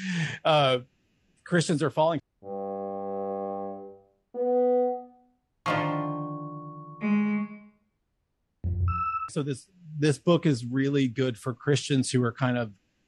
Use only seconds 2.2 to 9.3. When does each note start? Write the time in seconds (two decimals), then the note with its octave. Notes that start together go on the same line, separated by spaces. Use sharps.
2.45 G2
4.35 B3
5.66 D3 D#3 F3 C#6
7.01 G#3
8.64 F2
8.88 E6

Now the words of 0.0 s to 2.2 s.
Uh, Christians are falling.